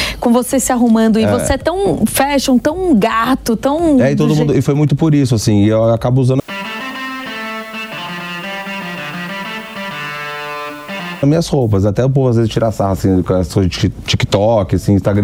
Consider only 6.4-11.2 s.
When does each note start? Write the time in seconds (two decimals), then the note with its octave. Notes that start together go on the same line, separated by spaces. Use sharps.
6.49 G3
6.65 A3
6.81 C4
6.96 C4
7.27 A3
7.74 A3
7.92 D3
7.97 F3
8.09 F3
8.20 F3
8.44 G3
8.67 G3
8.82 F3
8.98 D3
9.14 F3
9.29 G3
9.45 A3
9.76 G3
9.91 D3
10.89 G3
11.00 F3